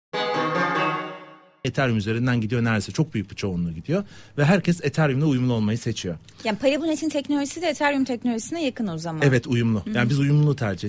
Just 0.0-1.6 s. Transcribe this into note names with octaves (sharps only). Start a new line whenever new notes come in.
G#3 B3
B2 D#3
C#3 F3
D#3 F#3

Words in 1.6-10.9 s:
Ethereum üzerinden gidiyor neredeyse çok büyük bir çoğunluğu gidiyor ve herkes Ethereum'la uyumlu olmayı seçiyor. Yani Paribunet'in teknolojisi de Ethereum teknolojisine yakın o zaman. Evet uyumlu. Yani Hı-hı. biz uyumluluğu tercih